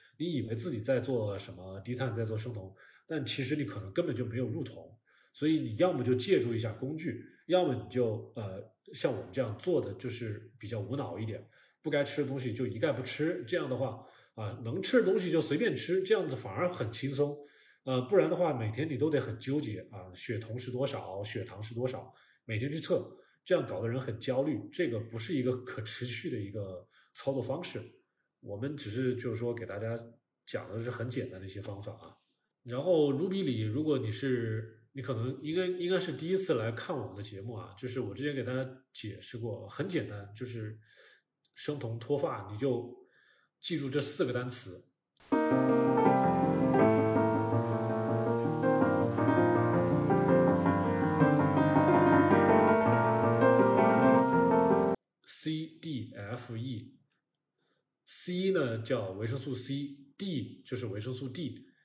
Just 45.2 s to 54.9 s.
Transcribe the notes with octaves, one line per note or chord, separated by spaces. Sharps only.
A#3 D#4
C3
A#3
C3
A4
C3 G3 G4
F2
D#3
C3
G4
A2 A3 A4
A2
A2 A#3 A#4
A2
A#2
A3
A3
A#2
A#3
D#3
D#3 C4 C5
G2 A#3 A#4
A#2
A#2 D#4
D#4
A#2 F3 F4
A#2
F2
D3
F2 G3 G4
F2 C4 C5
G2
G2
A#3
D#3
D3 C4 C5
G2
D3 D#4
G2 D#4
F4
G2 D#4
F4
D#4
G2
D#4
G3 A#3 G4
A3 A#3 A4
A3 A#4
A4
A#2
A#3 A#4
A3
A#2
A#3 C4 C5
G3 A#3 A#4
G3 A3 A4
A#3 A#4
C3
C4 C5
A#3 A#4
F2 A#3 A#4
A3 A#3 A4
G3